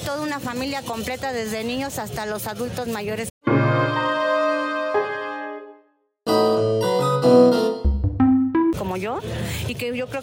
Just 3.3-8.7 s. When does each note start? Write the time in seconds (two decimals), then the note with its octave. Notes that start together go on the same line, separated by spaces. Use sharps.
3.47 A#2 C#3 D4 C5 D#5
3.96 A#5
4.94 G#4
6.27 A1 A2 D#4 F#4 G5 B5
6.57 A2
6.81 F#3 B4 A#5
6.99 C#3 B4 D#6
7.22 F#2 B2 E3 B3 C4
7.52 A3 C4 F4 A#4
7.85 C#2
8.04 G2
8.20 C4
8.55 E4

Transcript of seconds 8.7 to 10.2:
como yo, y que yo creo